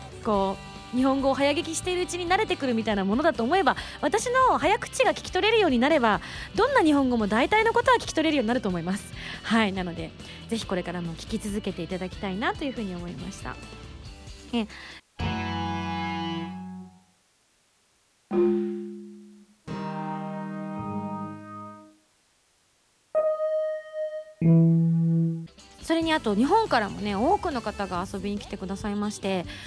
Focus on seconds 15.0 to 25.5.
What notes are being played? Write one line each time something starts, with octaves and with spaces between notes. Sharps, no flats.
F#2 E3 F#3 A3 G#5
G#3 F4
D#3 G3 C4 D#4
G#2 G#3 D#6
D#5
E3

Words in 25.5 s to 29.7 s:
それにあと日本からもね多くの方が遊びに来てくださいまして